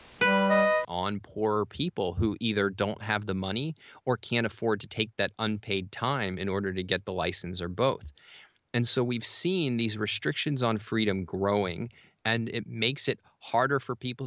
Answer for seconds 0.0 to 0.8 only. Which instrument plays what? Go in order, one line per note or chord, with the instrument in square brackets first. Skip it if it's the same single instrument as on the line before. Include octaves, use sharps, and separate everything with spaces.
[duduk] G3 [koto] B4
[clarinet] D#5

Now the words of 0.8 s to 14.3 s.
on poorer people who either don't have the money or can't afford to take that unpaid time in order to get the license or both. And so we've seen these restrictions on freedom growing and it makes it harder for people